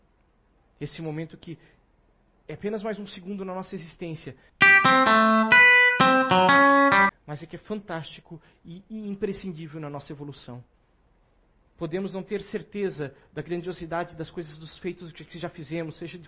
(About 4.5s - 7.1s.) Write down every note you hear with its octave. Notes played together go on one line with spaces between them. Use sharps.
G4
C4
A3
B4
C4
F#3
C#4
G3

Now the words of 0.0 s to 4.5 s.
Esse momento que é apenas mais um segundo na nossa existência,